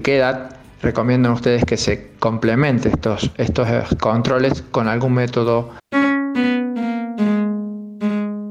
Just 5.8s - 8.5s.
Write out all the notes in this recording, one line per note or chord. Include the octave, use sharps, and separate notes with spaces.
C#4
B3
A#3
G#3
G#3